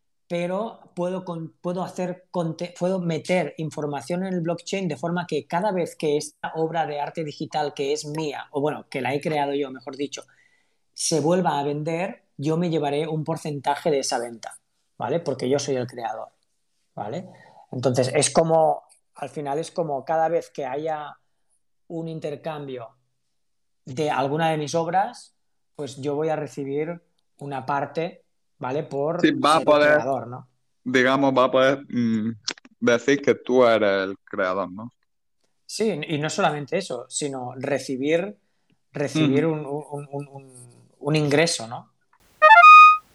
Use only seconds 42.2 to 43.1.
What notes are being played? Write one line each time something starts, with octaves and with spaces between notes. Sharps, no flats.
D#5
A5
F5
D#6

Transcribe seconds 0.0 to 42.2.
pero puedo, puedo, hacer, puedo meter información en el blockchain de forma que cada vez que esta obra de arte digital que es mía, o bueno, que la he creado yo, mejor dicho, se vuelva a vender, yo me llevaré un porcentaje de esa venta, ¿vale? Porque yo soy el creador, ¿vale? Entonces, es como, al final es como cada vez que haya un intercambio de alguna de mis obras, pues yo voy a recibir una parte ¿vale? Por va a poder, creador, ¿no? Digamos, va a poder mm, decir que tú eres el creador, ¿no? Sí, y no solamente eso, sino recibir, recibir un, un, ingreso, ¿no?